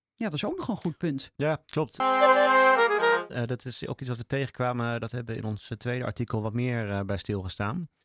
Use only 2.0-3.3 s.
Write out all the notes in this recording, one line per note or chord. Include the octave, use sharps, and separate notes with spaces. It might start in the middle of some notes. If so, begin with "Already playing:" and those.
Already playing: G#3 C4
D5
C5
D5
C5
C4
G3 A#3 A#4
A#3 G#4
F3 G#3 A#4
F3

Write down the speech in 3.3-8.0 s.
Uh, dat is ook iets wat we tegenkwamen. Dat hebben in ons tweede artikel wat meer uh, bij stilgestaan.